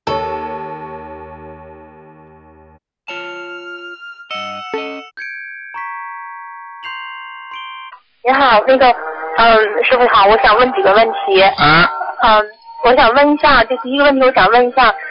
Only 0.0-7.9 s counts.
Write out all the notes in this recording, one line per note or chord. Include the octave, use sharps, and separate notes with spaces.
D#2 A4 C#5
F4 C#5 A5 F6 F7
G2 D#5 F#5 E6 C#7 E7
C#4 A4 D#5
G6 G#6 C#7 D7
A#5 C#6 B6
C6 G6 C7 F7 F#7
C6 D7 G7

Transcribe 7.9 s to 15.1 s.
你好，那个，嗯，师傅好，我想问几个问题。啊，嗯，我想问一下，这第一个问题，我想问一下，